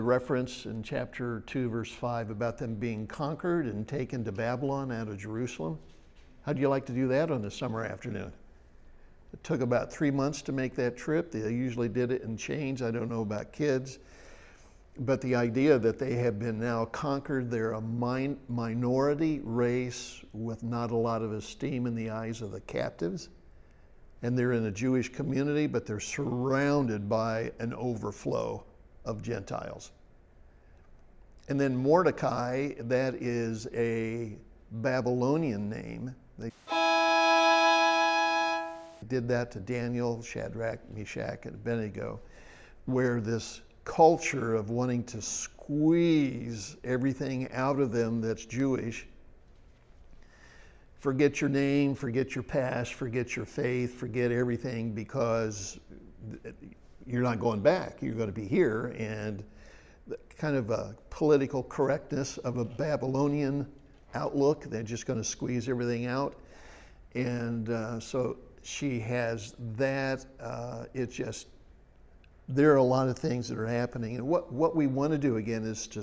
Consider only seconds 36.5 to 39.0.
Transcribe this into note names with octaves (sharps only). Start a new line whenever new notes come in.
E4 G#5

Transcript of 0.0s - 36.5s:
reference in chapter 2, verse 5 about them being conquered and taken to Babylon out of Jerusalem? How'd you like to do that on a summer afternoon? It took about three months to make that trip. They usually did it in chains. I don't know about kids. But the idea that they have been now conquered, they're a min- minority race with not a lot of esteem in the eyes of the captives. And they're in a Jewish community, but they're surrounded by an overflow of Gentiles. And then Mordecai, that is a Babylonian name. They